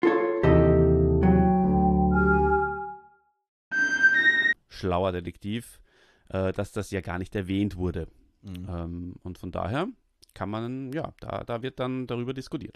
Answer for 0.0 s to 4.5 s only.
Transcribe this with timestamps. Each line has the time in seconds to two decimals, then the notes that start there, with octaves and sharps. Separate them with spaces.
0.03 F4 A4 C#5
0.43 D#2 C3 E3 G4 A4 D#5
1.23 F#3 G5
1.64 D2
2.13 G4 G#5 F6
3.74 G6
4.17 A#6